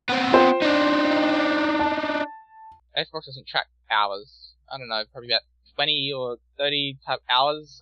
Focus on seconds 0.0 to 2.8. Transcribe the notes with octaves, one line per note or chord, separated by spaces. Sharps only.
B3 C4
F4 C5 G5
D4 D#4
A5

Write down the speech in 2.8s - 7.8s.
Xbox doesn't track hours. I don't know, probably about 20 or 30 type hours.